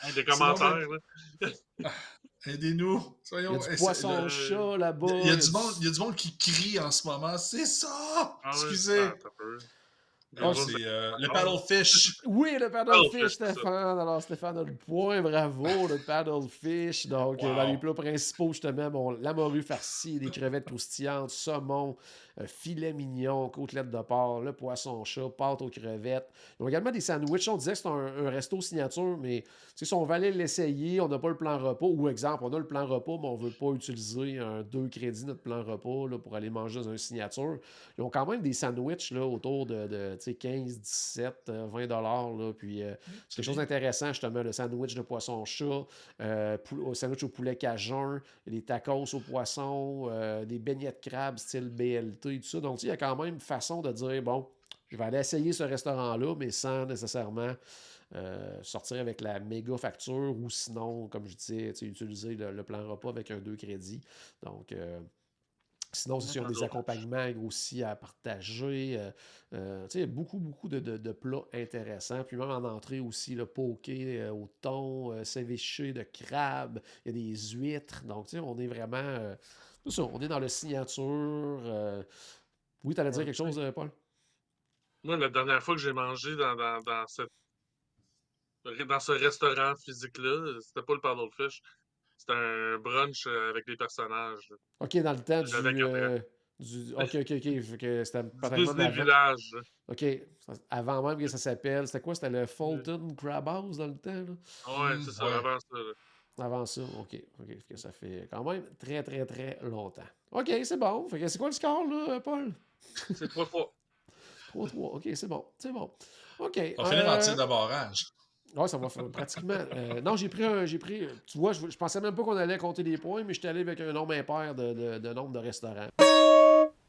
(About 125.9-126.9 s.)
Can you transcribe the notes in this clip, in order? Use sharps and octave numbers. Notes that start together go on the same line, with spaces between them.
D#4 C#5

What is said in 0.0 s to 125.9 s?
Des commentaires, là. Aidez-nous! Il Soyons. y a du poisson le- chat là-bas. Il y, a du monde, il y a du monde qui crie en ce moment. C'est ça! Ah Excusez! Non, c'est euh, le paddlefish. Oui, le paddlefish. Stéphane. Alors, Stéphane a le point, bravo, le paddlefish. Donc, euh, Wow. dans les plats principaux, justement, bon, la morue farcie, des crevettes croustillantes, saumon, euh, filet mignon, côtelette de porc, le poisson chat, pâte aux crevettes. Ils ont également des sandwichs. On disait que c'est un, resto signature, mais si on va aller l'essayer, on n'a pas le plan repas. Ou exemple, on a le plan repas, mais on ne veut pas utiliser un deux crédits notre plan repas pour aller manger dans un signature. Ils ont quand même des sandwichs là, autour de, de tu sais, 15, 17, euh, 20 dollars. Puis euh, c'est quelque chose d'intéressant, justement, le sandwich de poisson chat, euh, sandwich au poulet cajun, des tacos au poisson, euh, des beignets de crabe style BLT, Donc, il y a quand même façon de dire, bon, je vais aller essayer ce restaurant-là, mais sans nécessairement euh, sortir avec la méga facture ou sinon, comme je disais, utiliser le, le plan repas avec un deux crédits. Donc, euh, Sinon, c'est sûr, des accompagnements aussi à partager. euh, euh, tu sais, il y a beaucoup, beaucoup de, de- de plats intéressants. Puis même en entrée aussi, le poké euh, au thon, euh, ceviche de crabe, il y a des huîtres. Donc, tu sais, on est vraiment... euh, ça, on est dans le signature. euh. Oui, tu allais dire quelque chose, euh, Paul? Moi, la dernière fois que j'ai mangé dans, dans, dans, cette, dans ce restaurant physique-là, c'était pas le Paddlefish. C'était un brunch euh, avec des personnages. OK, dans le temps du... Euh, du OK, OK, OK. C'était Disney. Village. OK. Avant même que ça s'appelle. C'était quoi? C'était le Fulton Crab House dans le temps, là? Ouais, c'est ça, ouais. avant ça. là. Avant ça, OK. OK. Fait que ça fait quand même très, très, très longtemps. OK, c'est bon. Fait que c'est quoi le score, là, Paul? C'est trois fois. 3-3. OK, c'est bon. C'est bon. OK. On va finir en euh, tir de barrage. Ouais, ça va faire pratiquement. euh, non, j'ai pris un. J'ai pris. Tu vois, je, je pensais même pas qu'on allait compter les points, mais j'étais allé avec un nombre impair de, de, de nombre de restaurants.